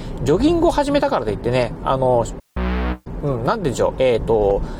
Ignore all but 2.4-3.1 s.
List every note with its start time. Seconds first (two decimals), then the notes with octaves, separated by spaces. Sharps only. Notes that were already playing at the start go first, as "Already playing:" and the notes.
2.56 B1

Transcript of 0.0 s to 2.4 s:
ジョギングを始めたからといってね、あの、